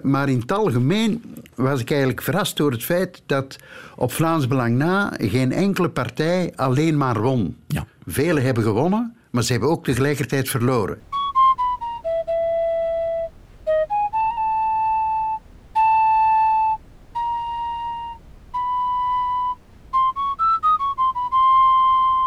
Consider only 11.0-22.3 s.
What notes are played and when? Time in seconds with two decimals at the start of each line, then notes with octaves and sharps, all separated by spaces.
11.12 C#6
11.35 C6
11.58 B5
11.81 A#5
12.04 E5
12.27 E5
13.66 D#5
13.90 G#5
14.13 A5
14.30 A#5
14.37 A5
15.75 A5
17.15 A#5
18.54 B5
19.93 C6
20.16 C#6
20.39 E6
20.63 D#6
20.79 C#6
20.98 C6
21.15 B5
21.32 C6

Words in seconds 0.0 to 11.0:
Maar in het algemeen was ik eigenlijk verrast door het feit dat op Vlaams Belang na geen enkele partij alleen maar won. Ja. Velen hebben gewonnen, maar ze hebben ook tegelijkertijd verloren.